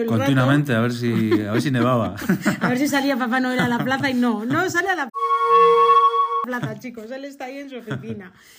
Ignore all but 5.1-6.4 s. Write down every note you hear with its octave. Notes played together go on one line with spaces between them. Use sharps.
A#4 C#6